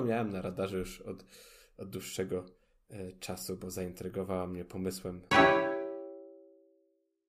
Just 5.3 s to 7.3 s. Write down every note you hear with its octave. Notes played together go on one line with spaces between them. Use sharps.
E4 G4 B4 C#5